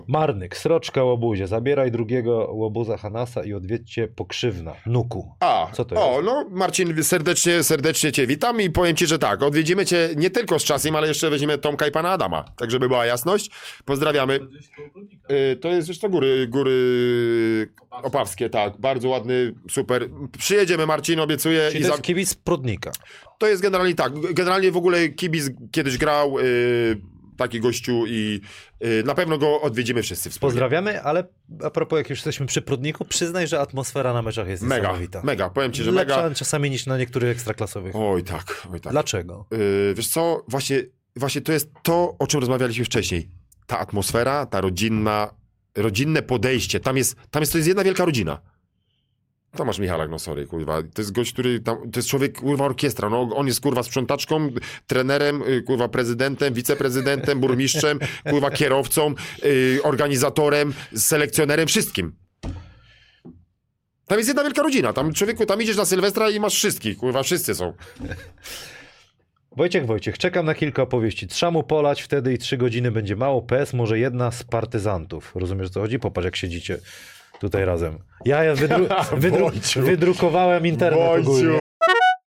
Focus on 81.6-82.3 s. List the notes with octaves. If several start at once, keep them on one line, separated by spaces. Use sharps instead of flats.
E5
F#4
A#4
F#5